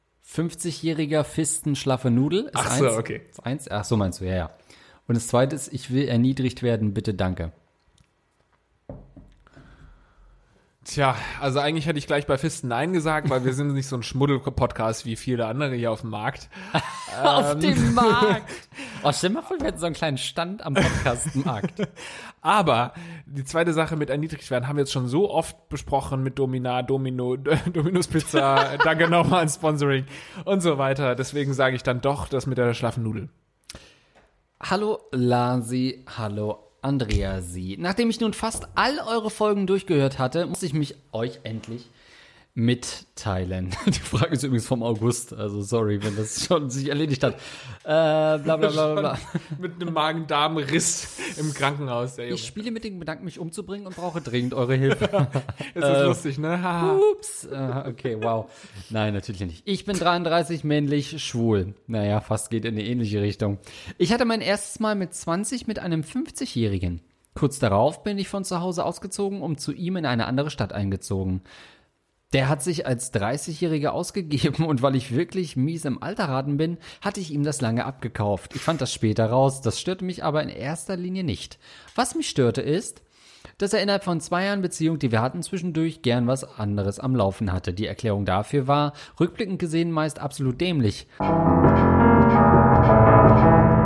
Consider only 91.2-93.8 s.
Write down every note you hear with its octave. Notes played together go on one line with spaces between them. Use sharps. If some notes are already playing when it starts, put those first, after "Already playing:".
Already playing: G1
E3
F2
F1
F2
A#3
F1
E2
F1
A#1
A2
A#1
F1
E3
E3